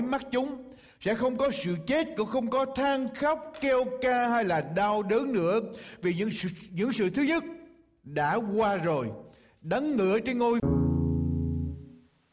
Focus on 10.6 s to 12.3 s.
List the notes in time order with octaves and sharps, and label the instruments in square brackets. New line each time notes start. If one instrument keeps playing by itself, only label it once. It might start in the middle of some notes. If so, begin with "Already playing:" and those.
[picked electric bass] E2 C#3